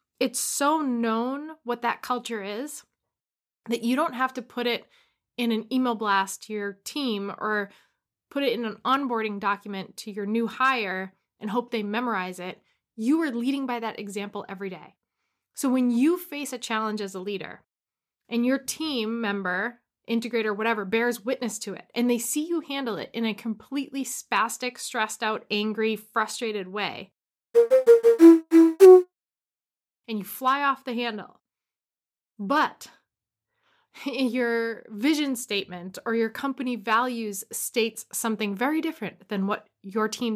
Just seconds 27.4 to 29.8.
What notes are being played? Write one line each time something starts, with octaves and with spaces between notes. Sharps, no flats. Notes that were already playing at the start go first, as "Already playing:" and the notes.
A#4
C5
A#4
A#4
E4
E4
G4
F#4